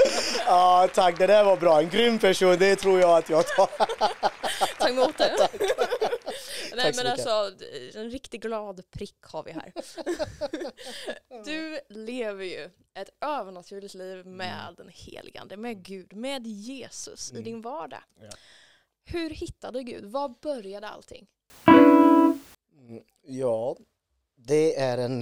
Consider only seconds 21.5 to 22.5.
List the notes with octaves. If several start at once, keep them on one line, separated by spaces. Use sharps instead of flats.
C#4 D4 E4 B4